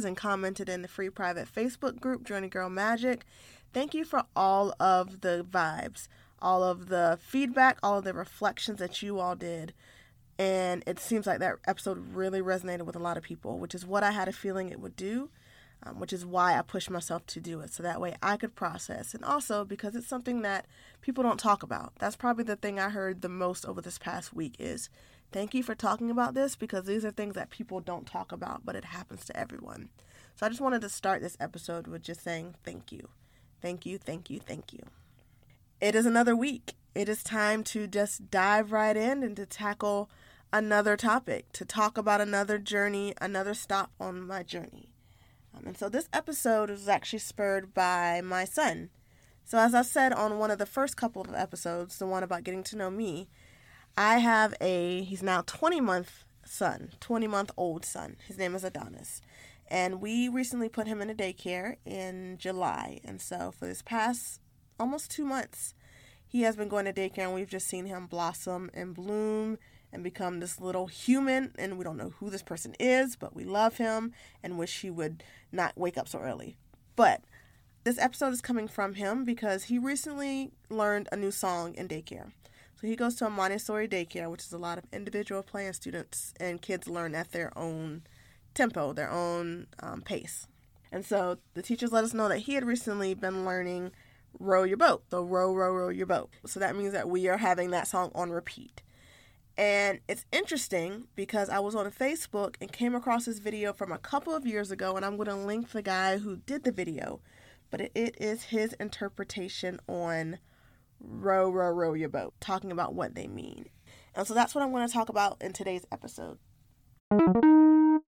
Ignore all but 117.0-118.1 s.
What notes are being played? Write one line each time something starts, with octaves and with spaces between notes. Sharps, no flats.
G#3
E4
F#3
A#3
D#4